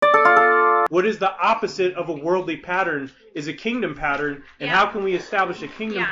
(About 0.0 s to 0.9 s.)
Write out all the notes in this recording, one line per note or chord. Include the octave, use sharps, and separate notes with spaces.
D5
A4
F4
A4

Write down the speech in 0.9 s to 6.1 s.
What is the opposite of a worldly pattern is a kingdom pattern. And Yeah. how can we establish a kingdom Yeah.